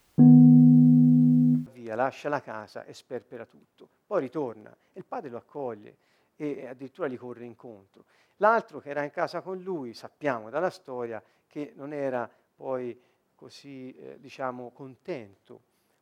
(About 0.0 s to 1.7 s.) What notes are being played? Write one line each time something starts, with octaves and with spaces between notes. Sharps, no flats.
D#3 B3